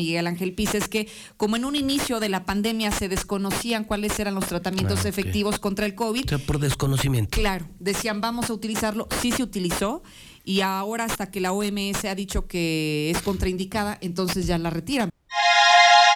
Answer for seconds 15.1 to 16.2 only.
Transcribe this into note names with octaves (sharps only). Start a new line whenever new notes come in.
F5 G#5 C6 A#6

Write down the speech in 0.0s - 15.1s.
Miguel Ángel Piz es que, como en un inicio de la pandemia se desconocían cuáles eran los tratamientos efectivos contra el COVID, O sea, por desconocimiento. Claro, decían vamos a utilizarlo, sí se utilizó y ahora hasta que la OMS ha dicho que es contraindicada, entonces ya la retiran,